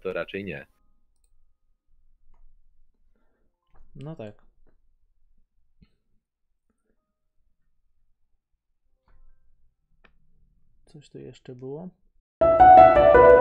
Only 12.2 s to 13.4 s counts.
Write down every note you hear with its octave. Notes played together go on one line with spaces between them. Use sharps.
E5
F#5
E5
D5
B4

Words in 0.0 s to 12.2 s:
to raczej nie. No tak. Coś tu jeszcze było?